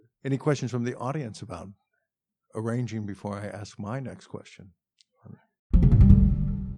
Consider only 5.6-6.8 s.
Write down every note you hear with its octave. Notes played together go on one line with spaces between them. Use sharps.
F3
C#3
G#2
G3
D3